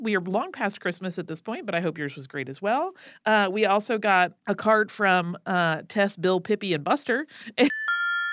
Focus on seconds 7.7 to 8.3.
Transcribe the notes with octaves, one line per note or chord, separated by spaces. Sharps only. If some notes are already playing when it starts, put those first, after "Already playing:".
Already playing: A6
F6